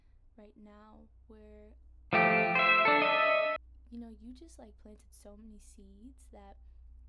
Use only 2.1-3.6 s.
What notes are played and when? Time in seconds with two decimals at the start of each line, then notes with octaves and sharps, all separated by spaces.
2.13 F3 A3 G4
2.55 C5 E5
2.85 D4 A4
3.02 D#5 E5